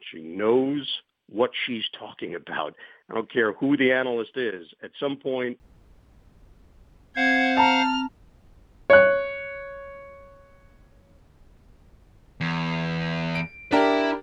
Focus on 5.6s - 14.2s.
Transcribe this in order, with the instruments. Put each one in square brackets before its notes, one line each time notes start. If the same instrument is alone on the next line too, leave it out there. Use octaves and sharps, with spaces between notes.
[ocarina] C4 [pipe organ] C5 F5 F#5 [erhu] G#6
[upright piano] A5 A#5 [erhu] F6
[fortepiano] C#5 F#6
[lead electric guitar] E2
[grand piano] D7
[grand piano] D4 G4 A#4 [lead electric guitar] E4 E5